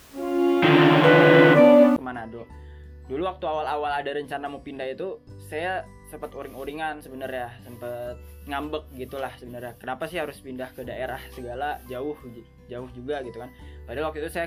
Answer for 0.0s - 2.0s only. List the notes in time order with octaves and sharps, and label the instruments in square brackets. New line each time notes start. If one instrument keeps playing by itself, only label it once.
[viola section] C#4 F4
[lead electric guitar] D3 D#3
[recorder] B4
[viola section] B3 C#4 D4 [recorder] D5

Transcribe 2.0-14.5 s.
ke Manado. Dulu waktu awal-awal ada rencana mau pindah itu saya sempat uring-uringan sebenarnya sempat ngambek gitulah sebenarnya. Kenapa sih harus pindah ke daerah segala jauh jauh juga gitu kan. Padahal waktu itu saya